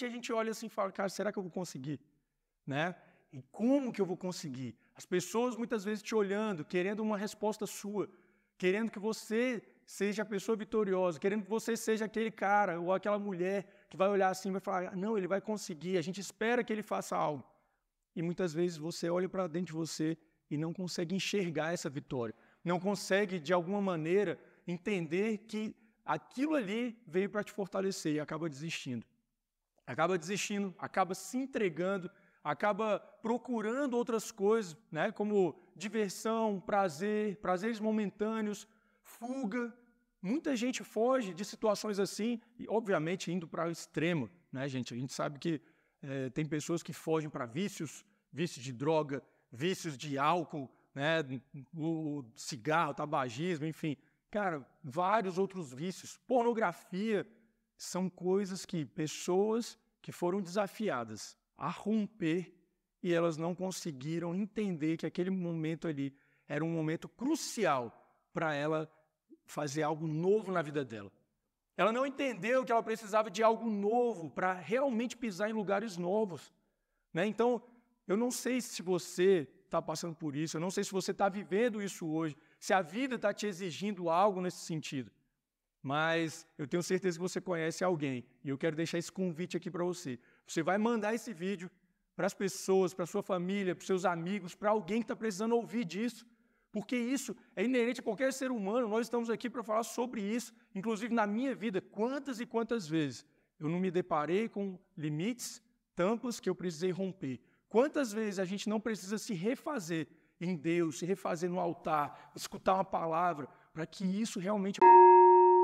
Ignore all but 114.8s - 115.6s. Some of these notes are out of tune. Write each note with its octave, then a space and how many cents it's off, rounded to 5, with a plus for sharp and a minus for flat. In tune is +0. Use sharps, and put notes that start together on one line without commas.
F#4 -35 A#5 +0